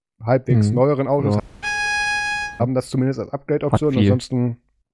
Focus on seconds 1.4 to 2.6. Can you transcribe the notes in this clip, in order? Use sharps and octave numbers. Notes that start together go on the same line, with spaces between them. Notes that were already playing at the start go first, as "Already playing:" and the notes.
G#5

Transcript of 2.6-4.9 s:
haben das zumindest als Upgrade-Option. Ansonsten